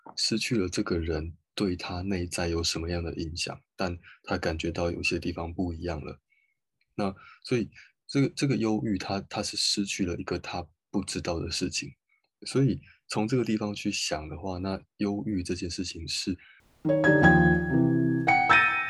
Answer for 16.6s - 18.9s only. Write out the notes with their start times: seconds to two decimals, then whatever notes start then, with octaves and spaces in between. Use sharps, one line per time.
16.85 D#3 C#5
17.04 D3 D#4 G4 D5 G#6
17.21 D#2 F3 G5 G#6
17.70 C3 E3
18.27 F#5 G5 C#7
18.49 E6 G6 A6 A#6 D#7